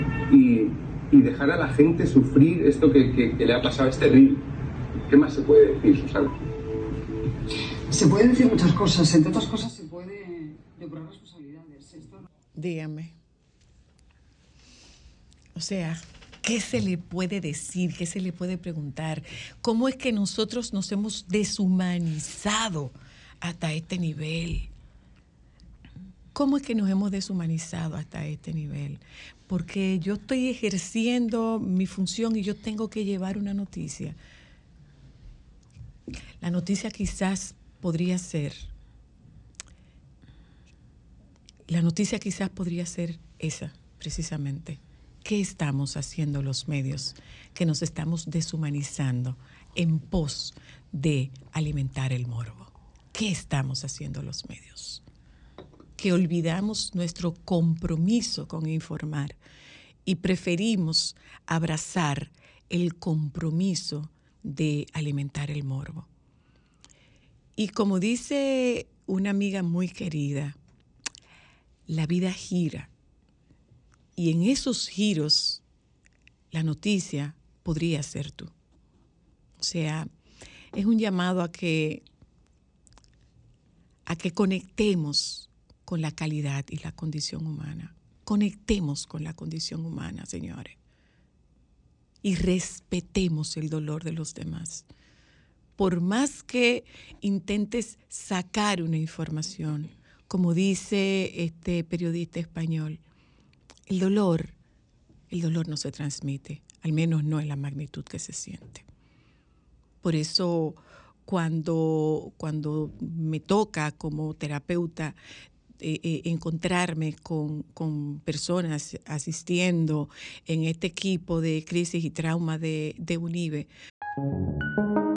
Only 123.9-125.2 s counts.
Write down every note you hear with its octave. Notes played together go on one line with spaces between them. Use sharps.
G#5
C#3
F#2
D2
F#6
G#3
D#4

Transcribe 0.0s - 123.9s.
y, y dejar a la gente sufrir esto que, que- que le ha pasado. Es terrible. ¿Qué más se puede decir, Susana? Se pueden decir muchas cosas, entre otras cosas se puede depurar responsabilidades. Esto no- Dígame. O sea, ¿qué se le puede decir? ¿Qué se le puede preguntar? ¿Cómo es que nosotros nos hemos deshumanizado hasta este nivel? ¿Cómo es que nos hemos deshumanizado hasta este nivel? Porque yo estoy ejerciendo mi función y yo tengo que llevar una noticia. La noticia quizás podría ser la noticia quizás podría ser esa, precisamente. ¿Qué estamos haciendo los medios? Que nos estamos deshumanizando en pos de alimentar el morbo. ¿Qué estamos haciendo los medios? Que olvidamos nuestro compromiso con informar y preferimos abrazar el compromiso de alimentar el morbo. Y como dice una amiga muy querida, la vida gira. Y en esos giros, la noticia podría ser tú. O sea, es un llamado a que, a que conectemos con la calidad y la condición humana. Conectemos con la condición humana, señores. Y respetemos el dolor de los demás. Por más que intentes sacar una información, como dice este periodista español, el dolor, el dolor no se transmite, al menos no en la magnitud que se siente. Por eso cuando, cuando me toca como terapeuta eh, eh, encontrarme con, con personas asistiendo en este equipo de crisis y trauma de, de UNIBE,